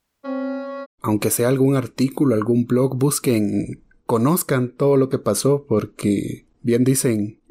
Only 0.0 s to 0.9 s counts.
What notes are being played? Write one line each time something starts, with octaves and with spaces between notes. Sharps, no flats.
C4 C#4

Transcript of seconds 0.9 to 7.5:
aunque sea algún artículo, algún blog, busquen, conozcan todo lo que pasó, porque bien dicen,